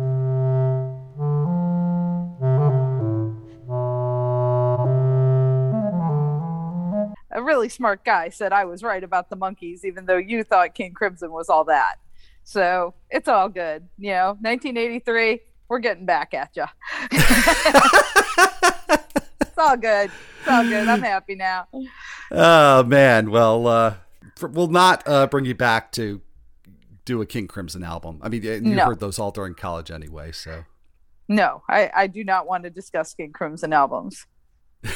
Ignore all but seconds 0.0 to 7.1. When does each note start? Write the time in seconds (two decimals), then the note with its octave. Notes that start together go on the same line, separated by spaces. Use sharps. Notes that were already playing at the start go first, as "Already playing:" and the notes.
Already playing: C3
1.15 D3
1.46 F3
2.39 C3
2.59 D3
2.70 C3
3.01 A2
3.62 B2
4.77 B2
4.86 C3
5.73 A3
5.82 G#3
5.91 F3
6.00 E3
6.09 D3
6.40 E3
6.71 F3
6.93 G#3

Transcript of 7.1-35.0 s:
a really smart guy said I was right about the Monkees, even though you thought King Crimson was all that. So it's all good. You know, 1983, we're getting back at you. it's all good. It's all good. I'm happy now. Oh man. Well, uh, we'll not uh, bring you back to do a King Crimson album. I mean, you no. heard those all during college anyway. So no, I, I do not want to discuss King Crimson albums.